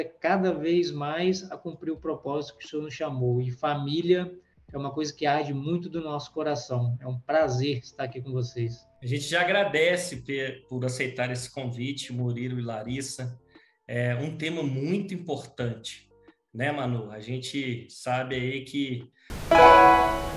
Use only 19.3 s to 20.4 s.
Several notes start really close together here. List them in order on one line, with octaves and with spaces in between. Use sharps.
E4 G#5 B4 F#5 C#5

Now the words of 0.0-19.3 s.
cada vez mais a cumprir o propósito que o Senhor nos chamou. E família é uma coisa que arde muito do nosso coração. É um prazer estar aqui com vocês. A gente já agradece por aceitar esse convite, Murilo e Larissa. É um tema muito importante, né, Manu? A gente sabe aí que